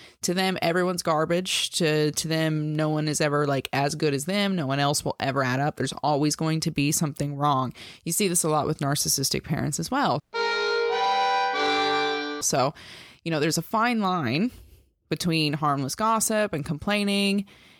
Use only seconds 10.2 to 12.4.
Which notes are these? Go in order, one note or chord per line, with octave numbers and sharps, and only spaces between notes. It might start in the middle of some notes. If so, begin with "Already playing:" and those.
G#3 A#4
B4 G5
D3 G5 D6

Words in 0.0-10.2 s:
To them, everyone's garbage. To to them, no one is ever like as good as them. No one else will ever add up. There's always going to be something wrong. You see this a lot with narcissistic parents as well.